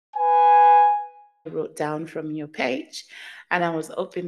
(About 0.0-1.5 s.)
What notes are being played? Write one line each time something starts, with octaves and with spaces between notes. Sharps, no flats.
B4 G#5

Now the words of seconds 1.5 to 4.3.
wrote down from your page and I was hoping